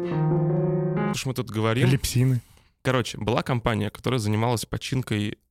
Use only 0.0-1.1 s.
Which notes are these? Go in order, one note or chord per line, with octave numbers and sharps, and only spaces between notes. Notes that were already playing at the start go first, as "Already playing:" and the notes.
Already playing: F3
D#3
F3
F#3
G#3